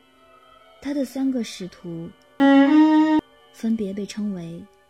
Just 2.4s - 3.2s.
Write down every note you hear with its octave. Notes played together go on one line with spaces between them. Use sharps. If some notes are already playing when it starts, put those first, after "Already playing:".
Already playing: C#4
D#4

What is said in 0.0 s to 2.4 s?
他的三个使徒